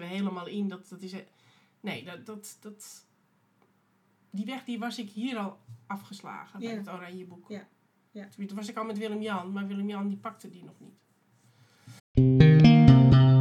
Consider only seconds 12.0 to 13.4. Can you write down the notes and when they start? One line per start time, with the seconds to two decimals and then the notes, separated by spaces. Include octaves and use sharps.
12.17 C3
12.40 D#3
12.64 A#3
12.88 C3
13.11 C3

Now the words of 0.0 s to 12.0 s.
we helemaal in. Dat, dat is, nee, dat, dat, dat, die weg die was ik hier al afgeslagen bij Ja. het Oranje Boek. Ja. Ja. Toen was ik al met Willem-Jan, maar Willem-Jan die pakte die nog niet.